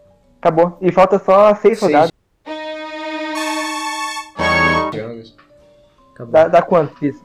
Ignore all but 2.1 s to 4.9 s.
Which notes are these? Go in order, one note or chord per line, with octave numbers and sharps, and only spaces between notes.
D#4
A5 C#6
E2 G3 D#4 A4 C#5 C#6